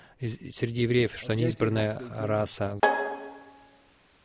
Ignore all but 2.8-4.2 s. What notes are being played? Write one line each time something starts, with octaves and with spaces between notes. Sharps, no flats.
C#4 G#4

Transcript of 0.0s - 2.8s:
среди евреев, что они избранная раса,